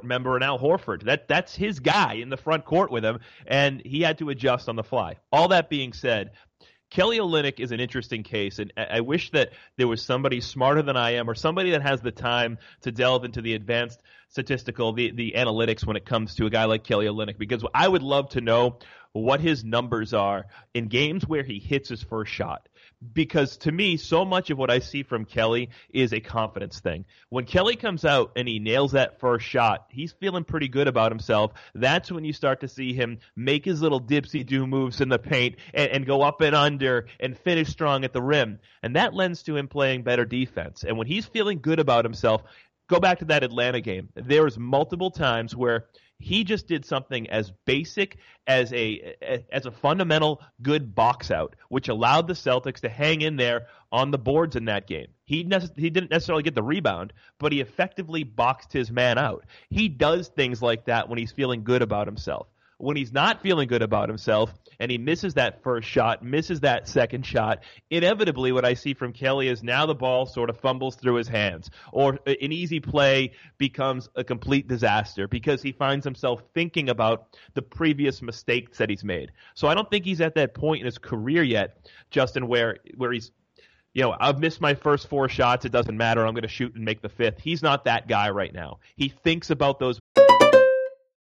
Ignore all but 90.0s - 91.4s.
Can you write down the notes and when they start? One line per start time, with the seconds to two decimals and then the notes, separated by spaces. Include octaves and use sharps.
90.17 C#5
90.29 B5
90.41 D5
90.53 C5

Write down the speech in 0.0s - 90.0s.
member in Al Horford. That that's his guy in the front court with him, and he had to adjust on the fly. All that being said, Kelly Olynyk is an interesting case, and I wish that there was somebody smarter than I am, or somebody that has the time to delve into the advanced statistical, the, the analytics when it comes to a guy like Kelly Olynyk, because I would love to know what his numbers are in games where he hits his first shot because to me, so much of what I see from Kelly is a confidence thing. When Kelly comes out and he nails that first shot, he's feeling pretty good about himself. That's when you start to see him make his little dipsy do moves in the paint and, and go up and under and finish strong at the rim. And that lends to him playing better defense. And when he's feeling good about himself, go back to that Atlanta game. There was multiple times where he just did something as basic as a as a fundamental good box out, which allowed the Celtics to hang in there on the boards in that game. He nece- he didn't necessarily get the rebound, but he effectively boxed his man out. He does things like that when he's feeling good about himself when he's not feeling good about himself and he misses that first shot, misses that second shot, inevitably what I see from Kelly is now the ball sort of fumbles through his hands or an easy play becomes a complete disaster because he finds himself thinking about the previous mistakes that he's made. So I don't think he's at that point in his career yet, Justin, where, where he's you know, I've missed my first four shots. It doesn't matter. I'm going to shoot and make the fifth. He's not that guy right now. He thinks about those